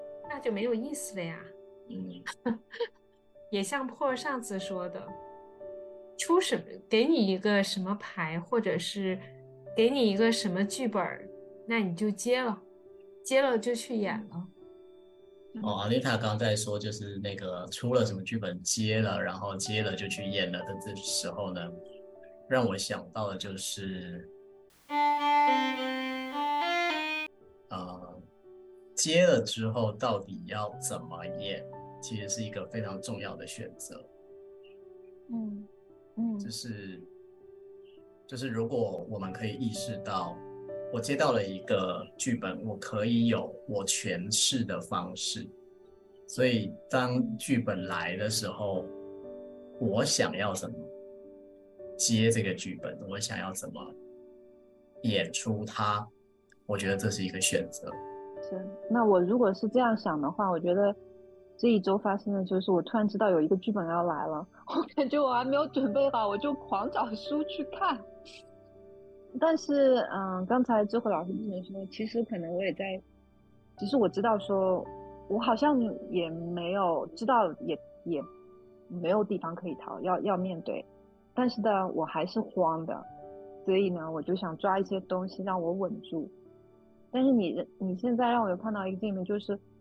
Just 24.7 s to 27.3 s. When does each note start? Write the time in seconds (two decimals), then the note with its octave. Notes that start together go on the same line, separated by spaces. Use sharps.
24.91 D4
25.19 D4
25.47 C4
25.76 C4
26.33 D4
26.62 F4
26.90 D#4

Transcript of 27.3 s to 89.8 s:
呃，接了之后到底要怎么演，其实是一个非常重要的选择。嗯嗯，就是。就是如果我们可以意识到，我接到了一个剧本，我可以有我诠释的方式。所以当剧本来的时候，我想要什么接这个剧本，我想要怎么演出它，我觉得这是一个选择。是，那我如果是这样想的话，我觉得这一周发生的就是，我突然知道有一个剧本要来了， 我感觉我还没有准备好，我就狂找书去看。但是，嗯，刚才智慧老师这么说，其实可能我也在，只是我知道说，我好像也没有知道，也也没有地方可以逃，要要面对。但是呢，我还是慌的，所以呢，我就想抓一些东西让我稳住。但是你你现在让我又看到一个镜面，就是，